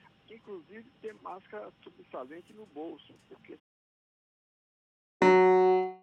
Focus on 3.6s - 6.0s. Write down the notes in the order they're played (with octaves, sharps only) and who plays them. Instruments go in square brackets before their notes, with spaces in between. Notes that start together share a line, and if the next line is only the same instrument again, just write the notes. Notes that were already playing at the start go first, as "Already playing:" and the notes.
[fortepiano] F#3 [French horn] F#4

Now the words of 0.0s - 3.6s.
inclusive ter máscara subsalente no bolso, porque